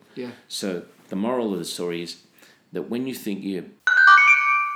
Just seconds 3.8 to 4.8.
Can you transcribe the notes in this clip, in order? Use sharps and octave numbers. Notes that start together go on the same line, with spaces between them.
F#6
G6
D6
C#7
D7